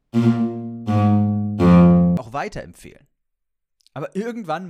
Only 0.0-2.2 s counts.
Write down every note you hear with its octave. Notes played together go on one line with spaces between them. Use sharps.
A#2
G#2
F2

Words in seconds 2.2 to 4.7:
auch weiterempfehlen. Aber irgendwann